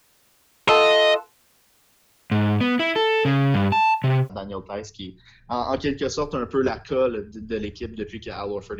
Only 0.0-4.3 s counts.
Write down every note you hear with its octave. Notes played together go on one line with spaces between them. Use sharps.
F4 A4 D#5 F#5
G#2
B3
E4
A4
C#3
G2
A5
C3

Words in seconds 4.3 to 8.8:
Daniel Tice qui est en, quelque sorte un peu la colle de, l'équipe depuis que Al Warford